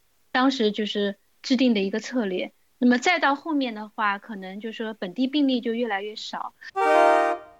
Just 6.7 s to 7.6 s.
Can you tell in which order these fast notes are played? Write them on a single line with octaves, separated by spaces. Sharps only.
G4 A#4 D#4 D#5 F4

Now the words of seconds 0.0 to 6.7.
当时就是制定的一个策略。那么再到后面的话，可能就是说本地病例就越来越少，